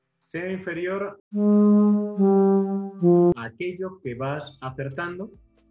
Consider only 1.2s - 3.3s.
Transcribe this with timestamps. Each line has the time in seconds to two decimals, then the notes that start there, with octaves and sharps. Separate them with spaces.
1.33 G#3
2.16 G3
3.00 F3